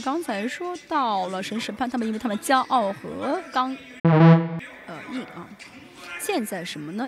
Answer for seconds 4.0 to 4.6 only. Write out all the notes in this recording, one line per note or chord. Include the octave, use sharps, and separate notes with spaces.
E3
D#3
E3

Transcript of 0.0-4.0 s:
刚才说到了神审判他们，因为他们骄傲和刚，